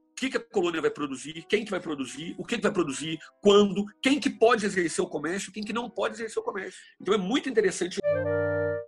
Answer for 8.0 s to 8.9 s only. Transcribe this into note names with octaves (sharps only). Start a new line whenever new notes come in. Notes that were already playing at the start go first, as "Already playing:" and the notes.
G2 D#3 D5
C5
A#4 D5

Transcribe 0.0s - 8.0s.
que, que a colônia vai produzir, quem que vai produzir, o que, que vai produzir, quando, quem que pode exercer o comércio, quem que não pode exercer o comércio. Então é muito interessante